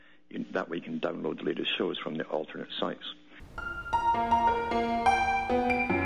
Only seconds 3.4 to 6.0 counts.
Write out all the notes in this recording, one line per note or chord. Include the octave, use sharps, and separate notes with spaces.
F6
A#5
A#3
A#5
A#4
A#3
G5
B3
D7
F#2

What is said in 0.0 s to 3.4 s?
You, that way you can download the latest shows from the alternate sites.